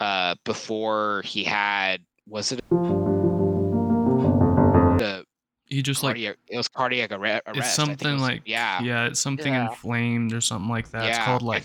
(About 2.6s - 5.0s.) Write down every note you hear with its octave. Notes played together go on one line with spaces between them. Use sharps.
F3
G2
G2
F3
G2
G2
A#3
A#3
C3
G1
F2
G1
F2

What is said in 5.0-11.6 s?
a he just like it was cardiac arre- arrest. I think it's it something was- like yeah, yeah, it's something Yeah. inflamed or something like that. it's called like